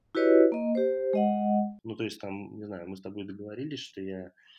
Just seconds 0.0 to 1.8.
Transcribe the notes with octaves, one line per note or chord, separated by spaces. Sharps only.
E4 F#4 G4 B4 C#5 D#5
A#3 D#5
G4 C5
G#3 D#5 F#5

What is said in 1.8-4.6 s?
Ну, то есть там, не знаю, мы с тобой договорились, что я